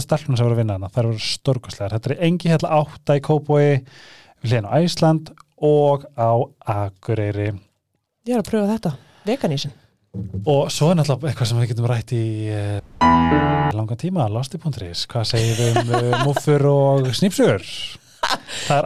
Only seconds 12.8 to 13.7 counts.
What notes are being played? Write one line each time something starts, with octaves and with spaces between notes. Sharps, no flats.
E2 B5
D3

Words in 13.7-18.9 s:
langan tíma, losti.is hvað segir við um uh, muffur og er Ég